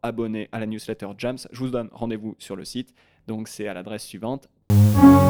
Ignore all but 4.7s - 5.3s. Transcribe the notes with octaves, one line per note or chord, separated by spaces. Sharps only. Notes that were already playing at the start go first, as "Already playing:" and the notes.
Already playing: G#2
F#2 C#3 C#4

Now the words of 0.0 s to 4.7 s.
abonné à la newsletter Jams, je vous donne rendez-vous sur le site. Donc c'est à l'adresse suivante